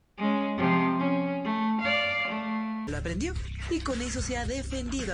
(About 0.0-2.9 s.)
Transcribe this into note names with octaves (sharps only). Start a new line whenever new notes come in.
G#3 C#4
C3 F3
C#4
A3
D5 F5
A3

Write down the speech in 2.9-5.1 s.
lo aprendió y con eso se ha defendido